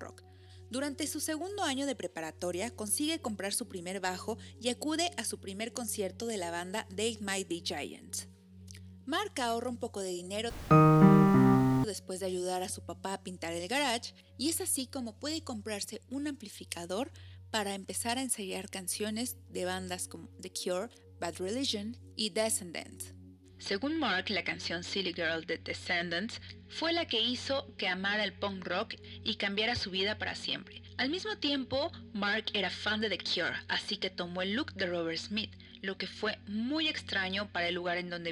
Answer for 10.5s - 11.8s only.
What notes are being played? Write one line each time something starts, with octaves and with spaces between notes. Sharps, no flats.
D#3 D#6
G3
C3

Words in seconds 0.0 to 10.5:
rock. Durante su segundo año de preparatoria consigue comprar su primer bajo y acude a su primer concierto de la banda They Might Be Giants. Mark ahorra un poco de dinero